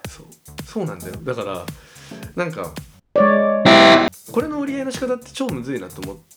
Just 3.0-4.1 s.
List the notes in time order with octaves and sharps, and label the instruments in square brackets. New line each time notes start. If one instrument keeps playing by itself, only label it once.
[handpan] G#3 C#5 D5
[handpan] B3 [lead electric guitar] E4 G4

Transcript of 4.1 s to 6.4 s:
これの折り合いの仕方って超むずいなと思